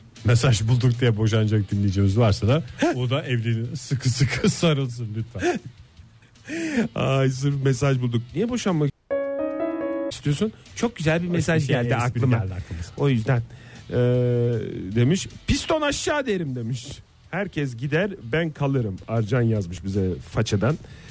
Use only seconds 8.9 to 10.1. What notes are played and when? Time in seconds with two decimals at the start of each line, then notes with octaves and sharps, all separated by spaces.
9.11 C#4 C#5
9.39 D#4 D#5
9.60 E4 E5
9.81 C#4 C#5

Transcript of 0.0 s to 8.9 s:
mesaj bulduk diye boşanacak dinleyicimiz varsa da o da evliliğine sıkı sıkı sarılsın lütfen. Ay sırf mesaj bulduk. Niye boşanmak